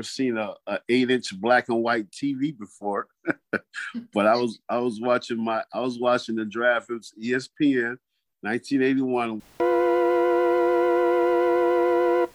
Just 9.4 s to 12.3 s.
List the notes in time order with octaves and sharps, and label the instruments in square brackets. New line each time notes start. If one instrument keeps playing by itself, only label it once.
[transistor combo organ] F4 B4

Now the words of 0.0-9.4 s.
seen a, a eight inch black and white TV before, but I was I was watching my I was watching the draft. It was ESPN, 1981,